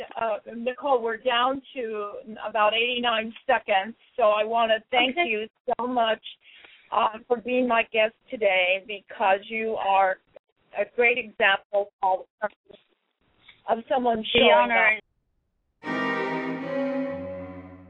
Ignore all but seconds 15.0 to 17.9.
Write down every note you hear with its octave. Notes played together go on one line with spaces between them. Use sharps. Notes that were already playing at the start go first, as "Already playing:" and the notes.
E3 G#3 C4 D#4 G4 A#4
E3 C4 C#4
F#2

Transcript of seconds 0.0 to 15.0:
uh, Nicole, we're down to about 89 seconds, so I want to thank okay. you so much uh, for being my guest today because you are a great example of, of someone showing The honor up.